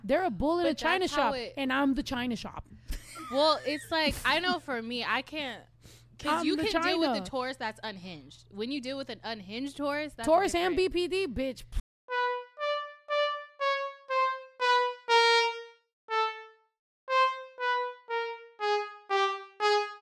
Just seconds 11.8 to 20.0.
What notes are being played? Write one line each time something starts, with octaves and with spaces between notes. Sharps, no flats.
B4
D5
D5
C#5
C5
B4
A#4
A4
C5
B4
A#4
G#4
G4
G#4